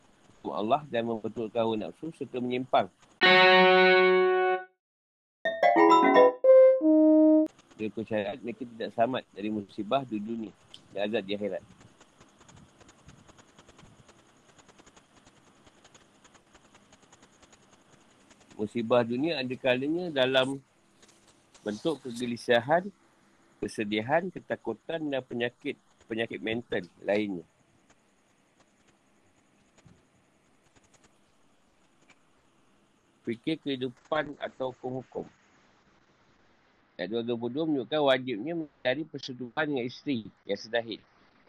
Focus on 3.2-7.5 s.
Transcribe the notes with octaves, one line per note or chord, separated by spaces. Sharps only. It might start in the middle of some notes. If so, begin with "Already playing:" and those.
F#4 C#5
E5
D5 D#5 F5 G5
E4 G#4 G5 B5
F#4 B5 E6
C#4 F#4 E5
B4 D#5 E5 G5 B5
C5
D#4